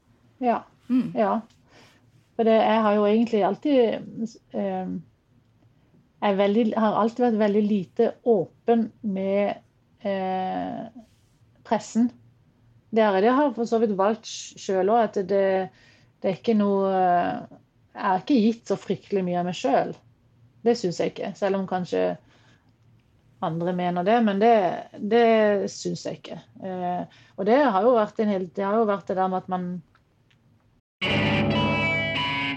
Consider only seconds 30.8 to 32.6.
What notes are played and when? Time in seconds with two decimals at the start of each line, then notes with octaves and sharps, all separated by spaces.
31.02 G#1 D2 F#3 G3
31.51 E5 B5
32.15 C#4 B5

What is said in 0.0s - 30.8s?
Ja. Mm. ja. For det, jeg har jo egentlig alltid eh, jeg veldig, har alltid vært veldig lite åpen med eh, pressen. Det har jeg for så vidt valgt sjøl òg, at det, det, er ikke noe Jeg har ikke gitt så fryktelig mye av meg sjøl. Det syns jeg ikke. Selv om kanskje andre mener det, men det, det syns jeg ikke. Eh, og det har jo vært en hel, det har jo vært det der med at man